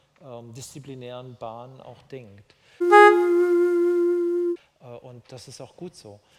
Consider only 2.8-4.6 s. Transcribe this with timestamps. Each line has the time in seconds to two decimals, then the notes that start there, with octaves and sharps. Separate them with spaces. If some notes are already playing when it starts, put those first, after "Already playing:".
Already playing: F4
2.92 G#4